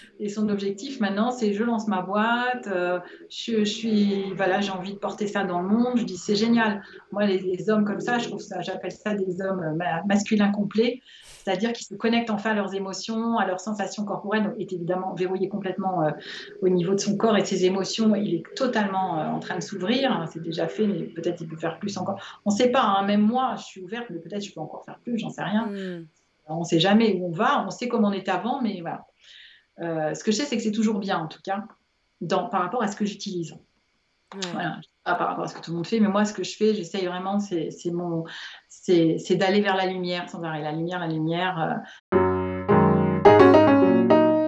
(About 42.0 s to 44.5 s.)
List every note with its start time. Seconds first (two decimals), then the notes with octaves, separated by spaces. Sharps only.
42.12 F#2 F#3
42.69 F#2 D#3 G#3
43.25 G#2 G#3 D#4 G#4
43.39 C#4 F#4
43.54 D#4
43.67 C#4
43.82 A#2 F#3
44.10 D#4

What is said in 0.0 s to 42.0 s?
Et son objectif maintenant, c'est je lance ma boîte, euh, je, suis, voilà, j'ai envie de porter ça dans le monde. Je dis c'est génial. Moi, les, les, hommes comme ça, je trouve ça, j'appelle ça des hommes masculins complets c'est-à-dire qu'ils se connectent enfin à leurs émotions, à leurs sensations corporelles, donc est évidemment verrouillé complètement euh, au niveau de son corps et de ses émotions. Il est totalement euh, en train de s'ouvrir. C'est déjà fait, mais peut-être il peut faire plus encore. On ne sait pas. Hein. Même moi, je suis ouverte, mais peut-être je peux encore faire plus. J'en sais rien. Mm. On ne sait jamais où on va. On sait comment on était avant, mais voilà. Euh, ce que je sais, c'est que c'est toujours bien, en tout cas, dans, par rapport à ce que j'utilise. Ouais. Voilà. Pas par rapport à ce que tout le monde fait, mais moi, ce que je fais, j'essaye vraiment, c'est mon, c'est d'aller vers la lumière sans arrêt. La lumière, la lumière, euh,